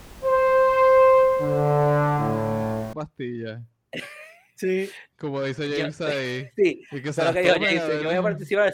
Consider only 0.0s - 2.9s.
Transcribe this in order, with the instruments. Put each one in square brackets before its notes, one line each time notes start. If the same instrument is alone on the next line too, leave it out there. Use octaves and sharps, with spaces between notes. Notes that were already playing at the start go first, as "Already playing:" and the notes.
[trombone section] C5
D3
A2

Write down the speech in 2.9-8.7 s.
pastillas? Sí. Como dice James ahí. Sí, que que James, yo voy a participar